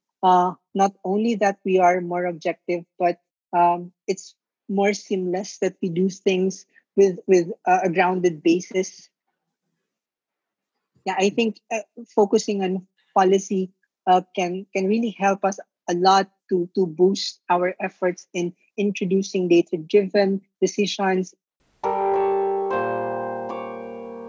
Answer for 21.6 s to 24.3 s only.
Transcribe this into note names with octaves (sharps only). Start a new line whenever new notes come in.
G3 A4 A#4 D6
C#5 A5
A#2 C5
C#5 D6